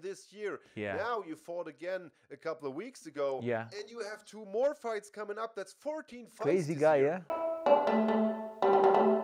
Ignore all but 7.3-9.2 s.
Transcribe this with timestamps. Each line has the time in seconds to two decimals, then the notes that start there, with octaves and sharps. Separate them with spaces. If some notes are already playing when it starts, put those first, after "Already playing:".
Already playing: E4
7.66 D4
7.87 A3
8.08 A3
8.62 G3
8.73 G3
8.84 G3
8.94 A3